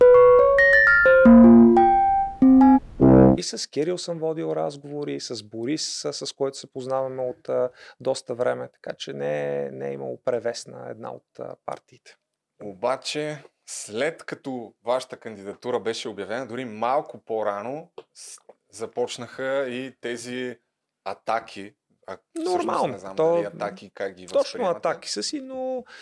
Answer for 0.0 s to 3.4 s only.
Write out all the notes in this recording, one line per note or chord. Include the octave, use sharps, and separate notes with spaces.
B4
C#6
C#5
A#6
A6
F6
C5
A#3
F4
G5
C4
G#5
C2